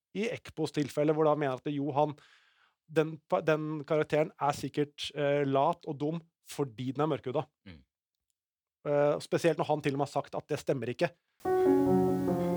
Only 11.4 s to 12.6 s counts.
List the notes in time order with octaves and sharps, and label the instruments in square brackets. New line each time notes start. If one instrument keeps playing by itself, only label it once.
[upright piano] F#4
C#4
F#3
C#4
F3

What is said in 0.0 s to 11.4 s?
I Ekpos tilfelle, hvor da mener at jo, han den, den karakteren er sikkert eh, lat og dum fordi den er mørkhuda. Mm. Eh, spesielt når han til og med har sagt at det stemmer ikke.